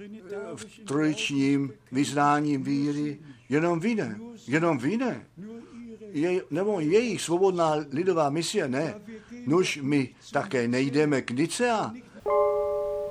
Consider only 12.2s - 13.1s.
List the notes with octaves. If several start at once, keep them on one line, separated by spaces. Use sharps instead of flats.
G#4 D5 C6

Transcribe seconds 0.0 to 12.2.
v trojičním vyznáním víry, jenom vy ne, jenom vy ne. Je, nebo jejich svobodná lidová misie, ne. Nuž my také nejdeme k Nicea